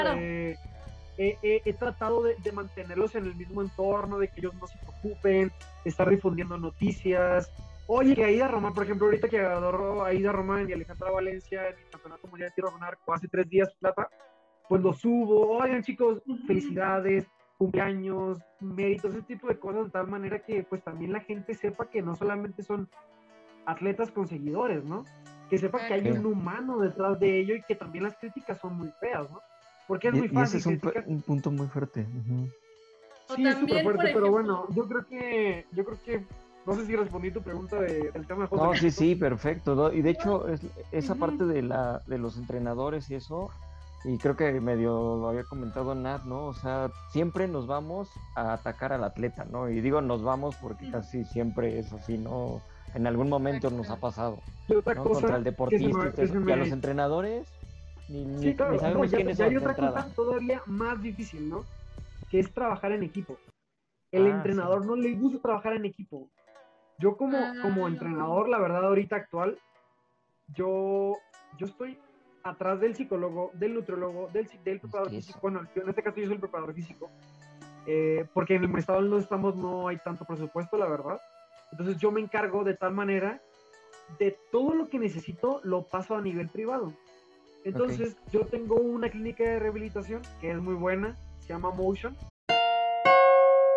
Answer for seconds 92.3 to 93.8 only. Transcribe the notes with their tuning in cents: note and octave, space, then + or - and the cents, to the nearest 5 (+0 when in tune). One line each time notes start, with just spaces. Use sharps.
A#4 +0 F5 +0
C#5 -40 F#5 +0